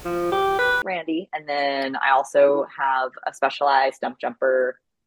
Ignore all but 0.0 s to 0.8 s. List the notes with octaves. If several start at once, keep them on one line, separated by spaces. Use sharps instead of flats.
F3
G4
B4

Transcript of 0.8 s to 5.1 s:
Randy. And then I also have a specialized Stumpjumper,